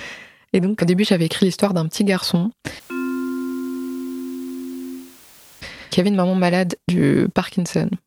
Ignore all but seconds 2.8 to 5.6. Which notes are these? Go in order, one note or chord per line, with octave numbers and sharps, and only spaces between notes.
C4 F4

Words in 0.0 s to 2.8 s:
Et donc, au début, j'avais écrit l'histoire d'un petit garçon